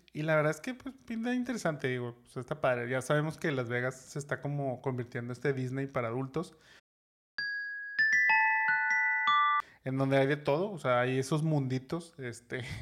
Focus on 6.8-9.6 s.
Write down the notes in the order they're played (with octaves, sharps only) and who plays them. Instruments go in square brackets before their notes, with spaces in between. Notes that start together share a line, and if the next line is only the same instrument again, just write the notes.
[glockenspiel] G#6
A6
B6
A5
F#6
B6
D6